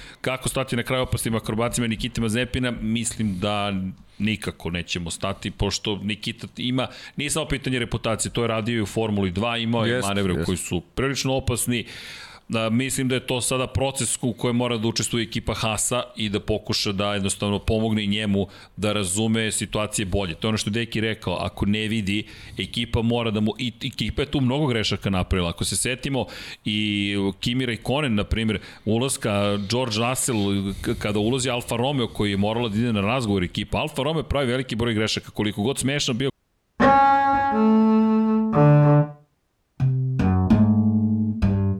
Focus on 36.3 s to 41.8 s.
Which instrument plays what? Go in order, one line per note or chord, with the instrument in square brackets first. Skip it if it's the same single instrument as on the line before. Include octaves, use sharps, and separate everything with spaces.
[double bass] C#4
A3
D3
[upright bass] C3
F#2
G#2 A3
G2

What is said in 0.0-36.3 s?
Kako stati na kraju opasnim akrobacima Nikita Mazepina, mislim da nikako nećemo stati, pošto Nikita ima, nije samo pitanje reputacije, to je radio i u Formuli 2, imao je manevre jest. koji su prilično opasni, da, mislim da je to sada proces u kojem mora da učestvuje ekipa Hasa i da pokuša da jednostavno pomogne i njemu da razume situacije bolje. To je ono što Deki rekao, ako ne vidi, ekipa mora da mu, i ekipa je tu mnogo grešaka napravila. Ako se setimo i Kimi Raikkonen, na primjer, ulaska George Russell, kada ulazi Alfa Romeo koji je morala da ide na razgovor ekipa, Alfa Romeo pravi veliki broj grešaka, koliko god smešan bio